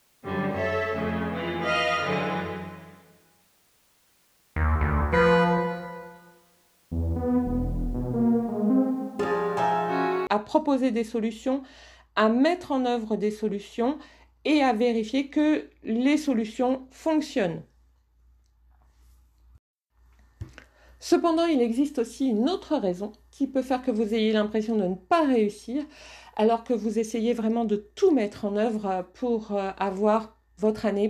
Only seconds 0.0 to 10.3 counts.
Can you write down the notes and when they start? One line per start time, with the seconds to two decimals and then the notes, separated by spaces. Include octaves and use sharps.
0.23 F#2 D3 G3
0.54 A4 C#5 E5
0.94 F2 C#3 A3
1.33 E3 F4
1.63 B4 D#5 F5 B5 F6
2.01 F#2 D3 E3 F#3 G#3
4.56 D#2
4.81 D2
5.13 F3 B4
6.91 E2
7.16 B3
7.45 E1
7.94 B2
8.14 A#3
8.48 G#3
8.70 C4
9.19 F3 G3 G#3 G#4
9.57 F3 D#4 E5 G#5
9.90 C#4 F#4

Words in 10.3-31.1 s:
à proposer des solutions, à mettre en œuvre des solutions et à vérifier que les solutions fonctionnent. Cependant, il existe aussi une autre raison qui peut faire que vous ayez l'impression de ne pas réussir, alors que vous essayez vraiment de tout mettre en œuvre pour euh, avoir votre année,